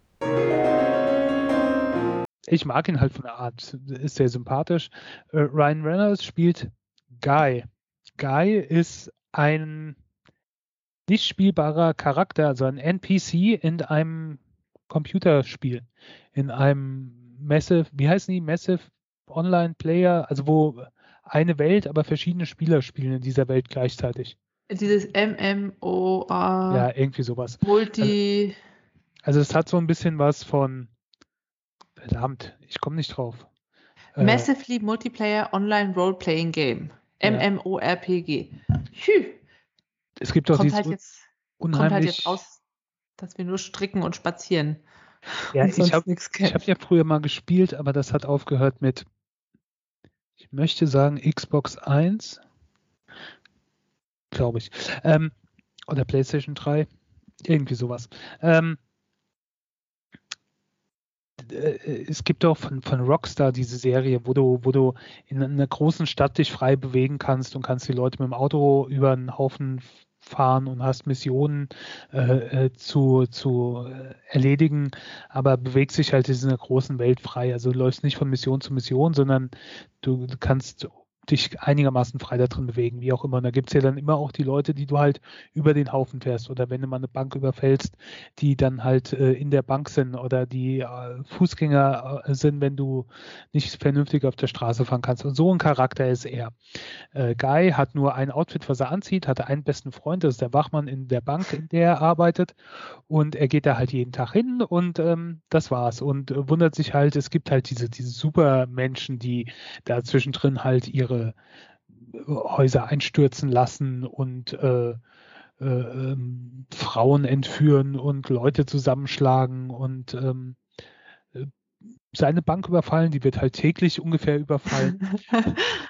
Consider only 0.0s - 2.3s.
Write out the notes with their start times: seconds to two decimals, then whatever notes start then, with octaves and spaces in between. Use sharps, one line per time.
0.21 C3 D#3 A#4 C#5
0.36 F4 G#4
0.50 D#4 F#4
0.64 C4 D#4
0.78 C#4
0.93 C#4
1.07 C#4
1.29 C#4
1.49 C4 D#4
1.92 A#2 F3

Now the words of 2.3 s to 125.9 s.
ich mag ihn halt von der Art, ist sehr sympathisch. Äh, Ryan Reynolds spielt Guy. Guy ist ein nicht spielbarer Charakter, also ein NPC in einem Computerspiel, in einem Massive, wie heißen die? Massive Online Player, also wo eine Welt, aber verschiedene Spieler spielen in dieser Welt gleichzeitig. Dieses MMO. Ja, irgendwie sowas. Multi. Also, also, es hat so ein bisschen was von. Verdammt, ich komme nicht drauf. Äh, Massively Multiplayer Online Role-Playing Game. MMORPG. Hü. Es gibt auch kommt dieses halt jetzt, unheimlich... Kommt halt jetzt raus, dass wir nur stricken und spazieren. Ja, ich habe hab ja früher mal gespielt, aber das hat aufgehört mit, ich möchte sagen, Xbox 1 glaube ich. Ähm, oder PlayStation 3. Irgendwie sowas. Ähm, äh, es gibt auch von, von Rockstar diese Serie, wo du, wo du in einer großen Stadt dich frei bewegen kannst und kannst die Leute mit dem Auto über einen Haufen fahren und hast Missionen äh, äh zu, zu äh, erledigen, aber bewegst dich halt in dieser großen Welt frei. Also läufst nicht von Mission zu Mission, sondern du kannst dich einigermaßen frei da drin bewegen, wie auch immer. Und da gibt's ja dann immer auch die Leute, die du halt über den Haufen fährst oder wenn du mal eine Bank überfällst, die dann halt äh, in der Bank sind oder die äh, Fußgänger äh, sind, wenn du nicht vernünftig auf der Straße fahren kannst. Und so ein Charakter ist er. Äh, Guy hat nur ein Outfit, was er anzieht, hatte einen besten Freund, das ist der Wachmann in der Bank, in der er arbeitet und er geht da halt jeden Tag hin und ähm, das war's und äh, wundert sich halt, es gibt halt diese, diese Supermenschen, die da zwischendrin halt ihre ihre Häuser einstürzen lassen und äh, äh, ähm, Frauen entführen und Leute zusammenschlagen und ähm, äh, seine Bank überfallen, die wird halt täglich ungefähr überfallen.